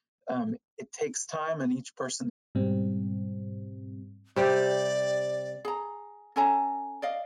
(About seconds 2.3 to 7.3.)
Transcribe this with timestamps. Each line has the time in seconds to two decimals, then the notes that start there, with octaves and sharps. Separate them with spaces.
2.55 G#2 B2 G3 C4
4.36 C3 G3 G4 D5
5.65 G#4 A#5
6.36 C#4 A4 G#5 A#5
7.02 D5 D#5 F5